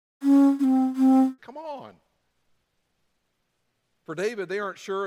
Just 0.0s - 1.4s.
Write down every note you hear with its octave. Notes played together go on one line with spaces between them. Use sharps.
C#4
C#4
C4
C4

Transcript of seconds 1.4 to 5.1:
Come on. For David, they aren't sure.